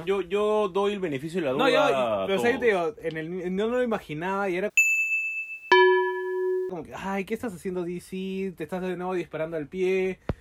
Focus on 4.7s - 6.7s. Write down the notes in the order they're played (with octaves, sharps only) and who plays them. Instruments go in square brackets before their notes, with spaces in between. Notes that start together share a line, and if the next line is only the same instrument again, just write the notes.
[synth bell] E7
F#4